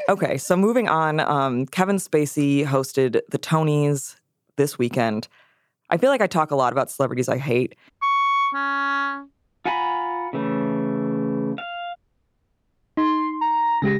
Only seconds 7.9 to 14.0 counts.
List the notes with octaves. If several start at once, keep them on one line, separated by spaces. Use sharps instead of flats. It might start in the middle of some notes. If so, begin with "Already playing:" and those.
C#6
C#4
F4 F#5 G#5 A#5 B5
C#3 E3 A3
F5
D#4 C6
A#5
C#3 G#3 G4 A#6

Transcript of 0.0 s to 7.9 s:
Okay, so moving on, um, Kevin Spacey hosted the Tonys this weekend. I feel like I talk a lot about celebrities I hate,